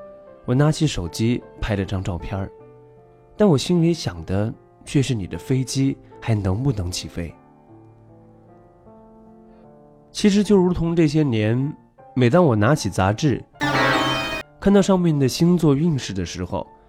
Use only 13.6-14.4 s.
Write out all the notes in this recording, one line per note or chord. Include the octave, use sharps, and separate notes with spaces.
C#3 D4
C3 A3 C#4 D#4 E4
D#5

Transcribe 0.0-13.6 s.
我拿起手机拍了张照片但我心里想的却是你的飞机还能不能起飞。其实就如同这些年，每当我拿起杂志，